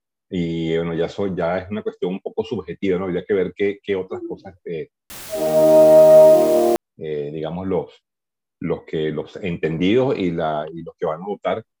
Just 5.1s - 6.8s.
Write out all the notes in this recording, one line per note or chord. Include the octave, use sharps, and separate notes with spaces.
D#3 A#3 D#4 G4 D#5
G3 A#3 F4